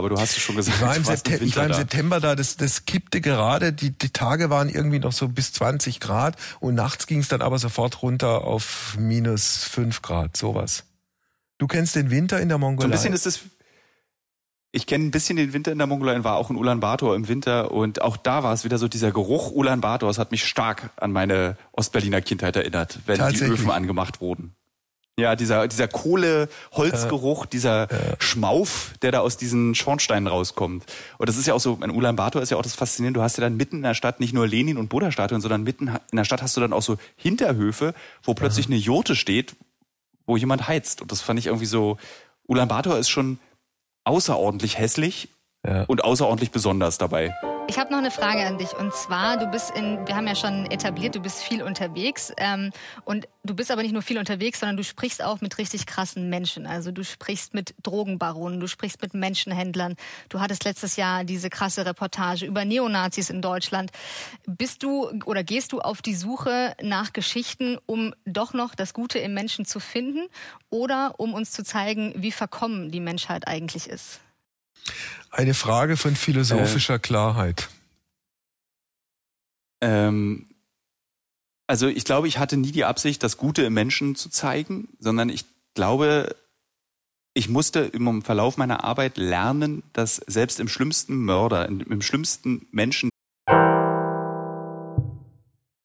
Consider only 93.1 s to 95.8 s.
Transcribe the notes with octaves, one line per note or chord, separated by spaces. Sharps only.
E3 G3 A#4 C5 F#5 G5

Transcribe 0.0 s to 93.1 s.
Aber du hast es schon gesagt. Ich war im, September, im ich war im September da. Das, das kippte gerade. Die, die Tage waren irgendwie noch so bis 20 Grad und nachts ging es dann aber sofort runter auf minus 5 Grad, sowas. Du kennst den Winter in der Mongolei? So ein bisschen ist es. Ich kenne ein bisschen den Winter in der Mongolei und war auch in Ulaanbaatar im Winter und auch da war es wieder so dieser Geruch Ulaanbaators hat mich stark an meine Ostberliner Kindheit erinnert, wenn die Öfen angemacht wurden. Ja, dieser, dieser Kohle-Holzgeruch, dieser ja. Schmauf, der da aus diesen Schornsteinen rauskommt. Und das ist ja auch so, in Ulaanbaatar ist ja auch das Faszinierende, du hast ja dann mitten in der Stadt nicht nur Lenin- und Buddha-Statuen, sondern mitten in der Stadt hast du dann auch so Hinterhöfe, wo plötzlich Aha. eine Jurte steht, wo jemand heizt. Und das fand ich irgendwie so, Ulaanbaatar ist schon außerordentlich hässlich ja. und außerordentlich besonders dabei. Ich habe noch eine Frage an dich und zwar, du bist in, wir haben ja schon etabliert, du bist viel unterwegs ähm, und du bist aber nicht nur viel unterwegs, sondern du sprichst auch mit richtig krassen Menschen. Also du sprichst mit Drogenbaronen, du sprichst mit Menschenhändlern. Du hattest letztes Jahr diese krasse Reportage über Neonazis in Deutschland. Bist du oder gehst du auf die Suche nach Geschichten, um doch noch das Gute im Menschen zu finden oder um uns zu zeigen, wie verkommen die Menschheit eigentlich ist? Eine Frage von philosophischer äh, Klarheit. Ähm, also ich glaube, ich hatte nie die Absicht, das Gute im Menschen zu zeigen, sondern ich glaube, ich musste im Verlauf meiner Arbeit lernen, dass selbst im schlimmsten Mörder, im schlimmsten Menschen,